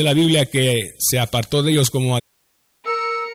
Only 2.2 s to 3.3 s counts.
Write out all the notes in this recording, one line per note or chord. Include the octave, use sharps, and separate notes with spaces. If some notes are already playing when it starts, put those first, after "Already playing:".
A#4 E6 C#7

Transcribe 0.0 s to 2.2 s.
la Biblia que se apartó de ellos como a